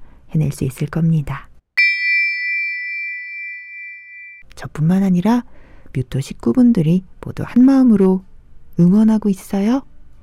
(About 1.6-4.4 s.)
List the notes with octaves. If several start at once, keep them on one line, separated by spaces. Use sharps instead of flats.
B6 D7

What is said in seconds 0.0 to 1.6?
해낼 수 있을 겁니다.